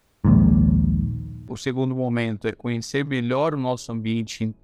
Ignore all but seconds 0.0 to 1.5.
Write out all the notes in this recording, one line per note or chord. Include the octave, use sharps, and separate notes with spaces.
A#1 D#2 G#2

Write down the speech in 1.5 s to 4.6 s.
o segundo momento é conhecer melhor o nosso ambiente